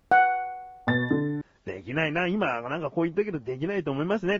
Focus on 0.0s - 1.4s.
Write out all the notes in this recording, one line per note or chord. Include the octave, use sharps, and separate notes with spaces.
F#5
B2 A6
D3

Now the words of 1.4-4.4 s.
できないな。今、なんかこう言ったけどできないと思いますね。